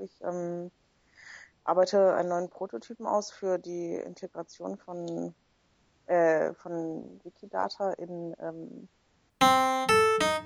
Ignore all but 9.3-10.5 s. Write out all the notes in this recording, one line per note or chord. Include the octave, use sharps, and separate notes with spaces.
C4
A4
D#4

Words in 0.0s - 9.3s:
Ich ähm, arbeite einen neuen Prototypen aus für die Integration von, äh, von Wikidata in ähm,